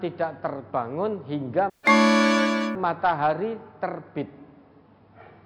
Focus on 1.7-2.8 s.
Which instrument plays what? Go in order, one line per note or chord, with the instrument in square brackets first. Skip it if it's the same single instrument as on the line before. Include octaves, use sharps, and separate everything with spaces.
[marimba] A3 C#6 [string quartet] D4 E4 C#5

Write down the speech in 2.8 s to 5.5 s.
matahari terbit.